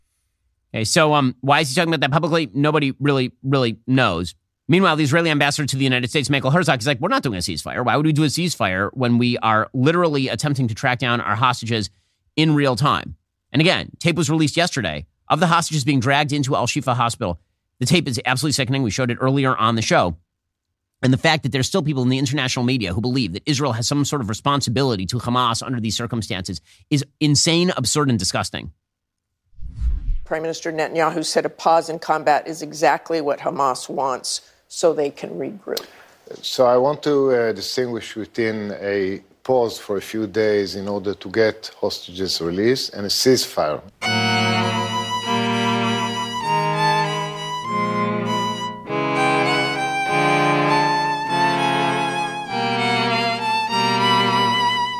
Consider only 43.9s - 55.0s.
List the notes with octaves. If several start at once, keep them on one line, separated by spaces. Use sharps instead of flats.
A2 F#3 A#3 F#5
B5
A#2 G3 A#3
B5
B5
D#3 G#3 A#5
A5
B5
B5
A#2 F3 G#3 C6
B5
C#3 E3 G#3
G5
F#5
G5
D3 F3 G#3
A5
C#3 F3 A3 A5
G#5
B2 G3 A#3 G5
F#5
F5
A5
B2 G3 A#3 A#5
B5
B5